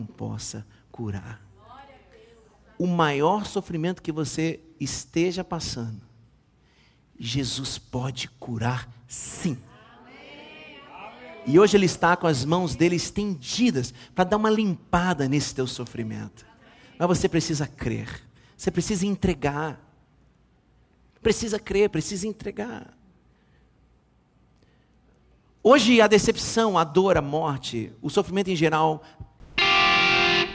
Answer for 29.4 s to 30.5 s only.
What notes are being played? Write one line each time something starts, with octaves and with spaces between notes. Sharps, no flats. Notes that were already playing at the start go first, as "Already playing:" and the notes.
F4 G4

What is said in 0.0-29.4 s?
possa curar. O maior sofrimento que você esteja passando, Jesus pode curar sim. E hoje Ele está com as mãos dele estendidas para dar uma limpada nesse teu sofrimento. Mas você precisa crer, você precisa entregar. Precisa crer, precisa entregar. Hoje a decepção, a dor, a morte, o sofrimento em geral